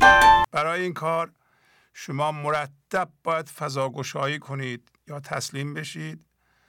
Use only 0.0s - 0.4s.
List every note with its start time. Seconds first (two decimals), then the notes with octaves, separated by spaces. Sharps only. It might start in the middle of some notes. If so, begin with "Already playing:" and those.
0.01 F4 A4 D5 G5
0.21 A5